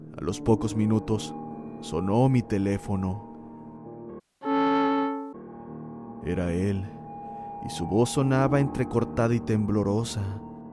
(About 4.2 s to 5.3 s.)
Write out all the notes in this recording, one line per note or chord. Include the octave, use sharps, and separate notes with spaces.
C#4 A4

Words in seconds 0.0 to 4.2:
a los pocos minutos, sonó mi teléfono.